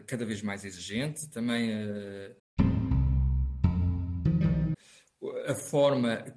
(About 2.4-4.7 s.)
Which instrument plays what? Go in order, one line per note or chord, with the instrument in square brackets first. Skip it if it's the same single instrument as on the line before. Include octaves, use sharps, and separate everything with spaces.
[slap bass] D#1 A2 G3 C4
C2
F2
D#3 F3
B1 D#3 F3 G3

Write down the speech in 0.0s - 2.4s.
cada vez mais exigente, também